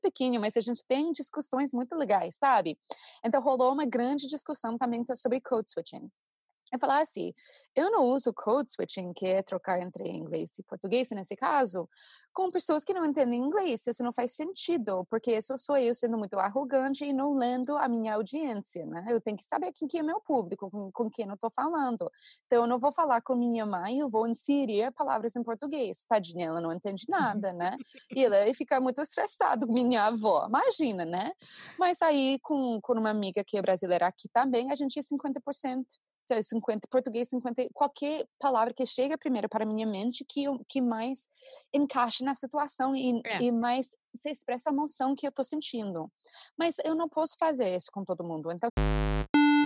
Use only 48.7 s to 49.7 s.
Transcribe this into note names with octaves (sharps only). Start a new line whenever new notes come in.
G#1
D4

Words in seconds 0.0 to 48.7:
pequena, mas a gente tem discussões muito legais, sabe? Então, rolou uma grande discussão também sobre code switching é falar assim, eu não uso code switching, que é trocar entre inglês e português, nesse caso, com pessoas que não entendem inglês. Isso não faz sentido, porque isso sou eu sendo muito arrogante e não lendo a minha audiência, né? Eu tenho que saber quem que é meu público, com, com quem eu estou falando. Então, eu não vou falar com minha mãe, eu vou inserir palavras em português. Tadinha, ela não entende nada, né? E ela fica muito estressada, minha avó, imagina, né? Mas aí, com, com uma amiga que é brasileira aqui também, a gente é 50% 50, português 50, qualquer palavra que chega primeiro para minha mente que, que mais encaixe na situação e, é. e mais se expressa a emoção que eu estou sentindo. Mas eu não posso fazer isso com todo mundo. Então,